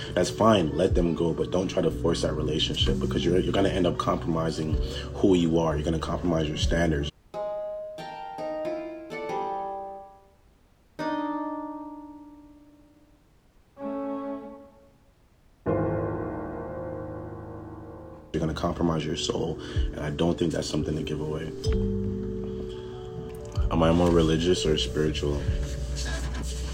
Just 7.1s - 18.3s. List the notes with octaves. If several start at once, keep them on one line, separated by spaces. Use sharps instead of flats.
G#3
A#4 F5 G5 A5
D#4 A#4
E4 F4
A4 D5 F#5
G3 G#4
D4 D#4
A3 C#4
D#1 G#1 E3 F4 C5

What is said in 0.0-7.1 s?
that's fine. Let them go, but don't try to force that relationship because you're you're gonna end up compromising who you are. You're gonna compromise your standards.